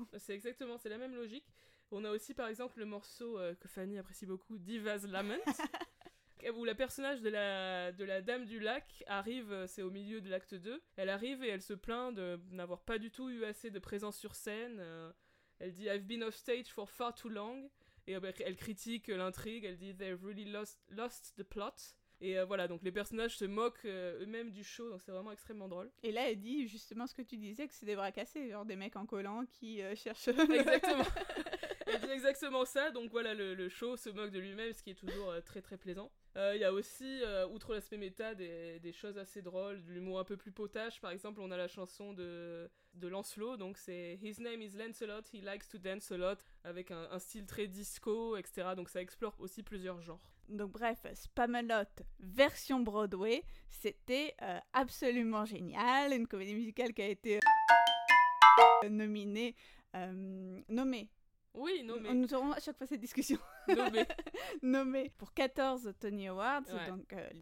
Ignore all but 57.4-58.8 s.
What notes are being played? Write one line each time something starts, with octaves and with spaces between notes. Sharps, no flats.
A5 A6
F5 A#5 F#6 G#6
G7
B5 A6 C7 D#7
A5 B5 D6 E6 G6 C7
A#4 F5 F#5 A#5 D#6